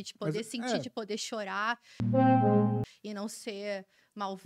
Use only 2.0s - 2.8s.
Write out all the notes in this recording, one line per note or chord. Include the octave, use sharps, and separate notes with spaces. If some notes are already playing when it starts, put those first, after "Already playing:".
Already playing: A#2 G3 A#3
C4
G#3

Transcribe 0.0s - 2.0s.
De poder Mas, sentir, é. de poder chorar